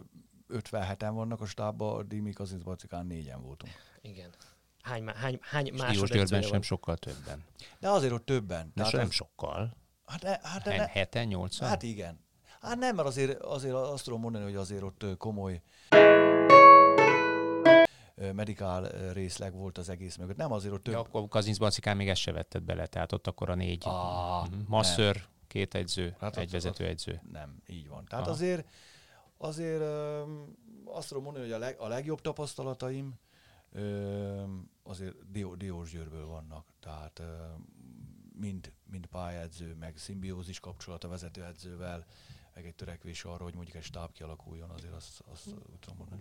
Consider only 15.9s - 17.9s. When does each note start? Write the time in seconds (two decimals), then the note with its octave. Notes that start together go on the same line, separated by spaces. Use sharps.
15.92 A2 E3 G#3
16.50 C#5
16.98 A4
17.07 B4
17.65 E4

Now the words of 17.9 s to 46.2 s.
medikál részleg volt az egész mögött. Nem azért ott több... Ja, akkor Kazinszbacikán még ezt se vetted bele, tehát ott akkor a négy ah, masször, két egyző, hát egy vezetőegyző. Nem, így van. Tehát Aha. azért azért azt tudom mondani, hogy a, leg, a legjobb tapasztalataim azért Dió, Diós Győrből vannak. Tehát mind, mind pályáző, meg szimbiózis kapcsolat a vezetőedzővel, meg egy törekvés arra, hogy mondjuk egy stáb kialakuljon, azért azt, azt tudom mondani.